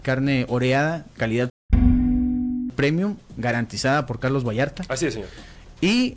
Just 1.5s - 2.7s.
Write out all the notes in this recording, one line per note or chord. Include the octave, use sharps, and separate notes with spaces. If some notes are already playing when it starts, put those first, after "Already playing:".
B3 D4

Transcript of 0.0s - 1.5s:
carne oreada, calidad